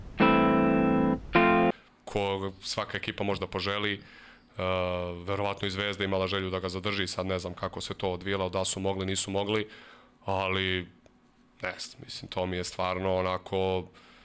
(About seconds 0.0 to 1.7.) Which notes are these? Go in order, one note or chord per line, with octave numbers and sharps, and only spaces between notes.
G2 E3 A3 C4 E4
F3 A3 C4 F4